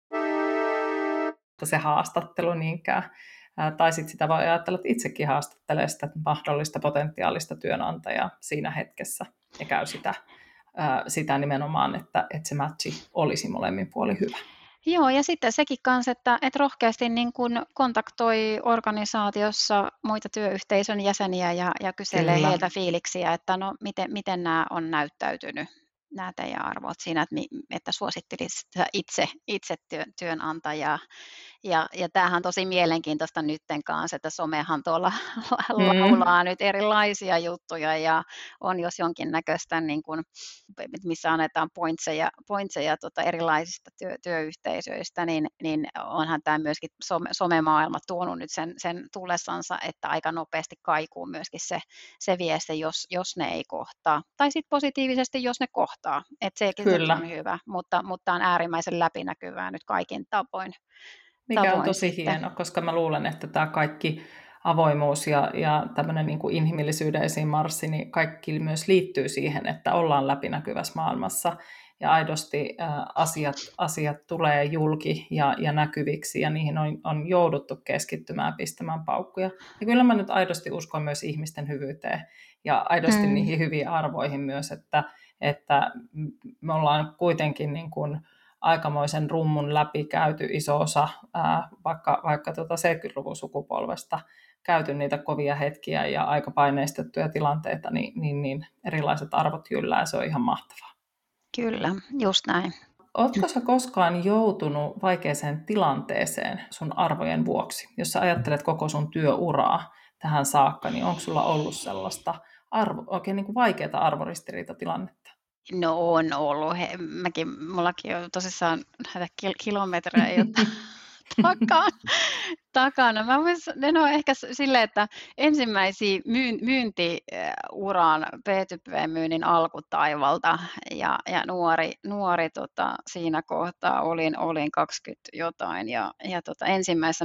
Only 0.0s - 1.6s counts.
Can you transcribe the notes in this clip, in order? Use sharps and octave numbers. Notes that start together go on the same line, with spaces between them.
D#4 G4 A4 E5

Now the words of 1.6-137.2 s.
se haastattelu niinkään. Äh, tai sitten sitä voi ajatella, että itsekin haastattelee sitä mahdollista potentiaalista työnantajaa siinä hetkessä ja käy sitä, sitä nimenomaan, että, että se matchi olisi molemmin puoli hyvä. Joo, ja sitten sekin kanssa, että, että rohkeasti niin kun kontaktoi organisaatiossa muita työyhteisön jäseniä ja, ja kyselee Kyllä. heiltä fiiliksiä, että no miten, miten nämä on näyttäytynyt nämä teidän arvot siinä, että, että suosittelisit itse, itse työn, työnantajaa. Ja, ja tämähän on tosi mielenkiintoista nytten kanssa, että somehan tuolla mm. laulaa nyt erilaisia juttuja ja on jos jonkinnäköistä, niin kuin, missä annetaan pointseja, pointseja tota erilaisista työ, työyhteisöistä, niin, niin onhan tämä myöskin some, somemaailma tuonut nyt sen, sen tullessansa, että aika nopeasti kaikuu myöskin se, se viesti, jos, jos ne ei kohtaa. Tai sitten positiivisesti, jos ne kohtaa. Että sekin Kyllä. on hyvä, mutta, mutta on äärimmäisen läpinäkyvää nyt kaikin tapoin. Mikä tavoin on tosi sitten. hieno, koska mä luulen, että tämä kaikki avoimuus ja, ja tämmöinen niin kuin inhimillisyyden esiin marssi, niin kaikki myös liittyy siihen, että ollaan läpinäkyvässä maailmassa ja aidosti ä, asiat, asiat tulee julki ja, ja näkyviksi ja niihin on, on jouduttu keskittymään pistämään paukkuja. Ja kyllä mä nyt aidosti uskon myös ihmisten hyvyyteen ja aidosti mm. niihin hyviin arvoihin myös, että, että me ollaan kuitenkin niin kuin, aikamoisen rummun läpi käyty iso osa ää, vaikka, vaikka tota 70-luvun sukupolvesta käyty niitä kovia hetkiä ja aika paineistettuja tilanteita, niin, niin, niin erilaiset arvot jyllää, se on ihan mahtavaa. Kyllä, just näin. Oletko sä koskaan joutunut vaikeaseen tilanteeseen sun arvojen vuoksi? Jos sä ajattelet koko sun työuraa tähän saakka, niin onko sulla ollut sellaista arvo, oikein niin kuin vaikeaa arvoristiriitatilannetta? No on ollut. He, mäkin, mullakin on tosissaan näitä kilometrejä jotta takana. takana. Mä voisin, no ehkä silleen, että ensimmäisiä myyn, myyntiuraan B2B-myynnin alkutaivalta ja, ja nuori, nuori tota, siinä kohtaa olin, olin 20 jotain ja, ja tota, ensimmäisessä